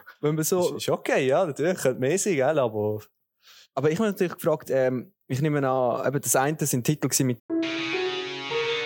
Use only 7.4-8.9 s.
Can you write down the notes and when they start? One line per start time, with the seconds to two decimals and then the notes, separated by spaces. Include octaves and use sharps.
7.50 E4
7.63 C#3
7.78 C#3
7.93 F#4
8.51 C#3 A#4
8.65 D3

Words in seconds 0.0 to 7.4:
Wenn man so, Ist, ist okay, ja, natürlich, könnte mehr sein, gell, aber... Aber ich habe natürlich gefragt, ähm, ich nehme an, eben das eine sind Titel mit